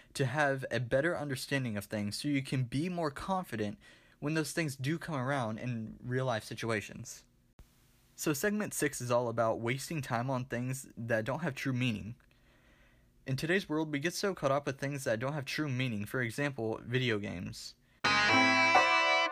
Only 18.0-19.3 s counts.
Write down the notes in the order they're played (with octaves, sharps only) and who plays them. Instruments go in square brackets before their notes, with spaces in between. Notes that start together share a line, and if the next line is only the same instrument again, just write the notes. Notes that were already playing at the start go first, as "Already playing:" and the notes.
[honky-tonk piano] F#1 [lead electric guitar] G#3
[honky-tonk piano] A2 C4 [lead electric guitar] E4
[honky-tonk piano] C5 D5 F#5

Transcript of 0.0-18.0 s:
to have a better understanding of things so you can be more confident when those things do come around in real life situations. So, segment 6 is all about wasting time on things that don't have true meaning. In today's world, we get so caught up with things that don't have true meaning. For example, video games.